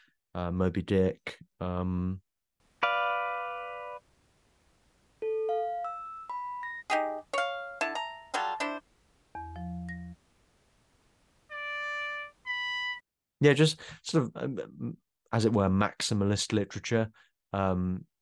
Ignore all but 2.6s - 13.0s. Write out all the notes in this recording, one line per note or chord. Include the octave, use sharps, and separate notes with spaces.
B4 D5 F5
A4
F5
E6
B5
A#6
D#4 G4 G#4
C#5 F5
D3 E4 A5
A#5
F#3 G3 F4 A4
D4 E4 C5
E2
F3
A#6
D5
B5